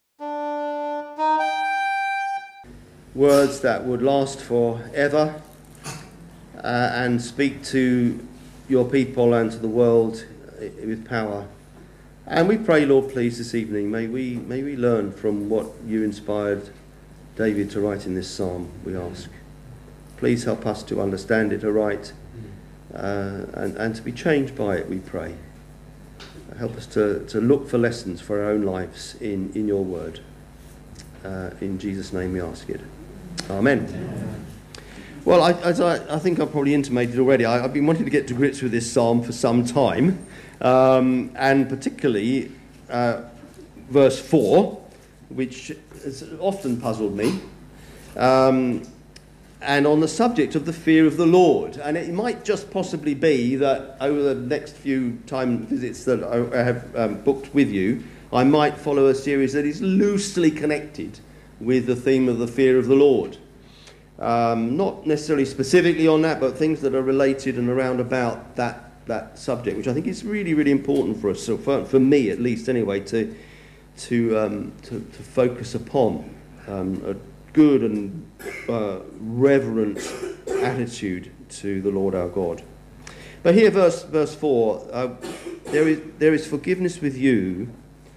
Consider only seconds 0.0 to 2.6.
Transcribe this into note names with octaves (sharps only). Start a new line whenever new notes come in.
D4
D#4
G5